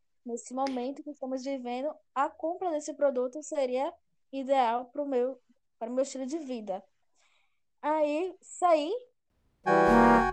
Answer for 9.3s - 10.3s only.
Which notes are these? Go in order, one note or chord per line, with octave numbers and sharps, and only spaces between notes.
E3 G3 F#4 G5 G#5
F1 A#3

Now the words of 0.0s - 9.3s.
nesse momento que estamos vivendo, a compra desse produto seria ideal para o meu, para o meu estilo de vida. Aí saí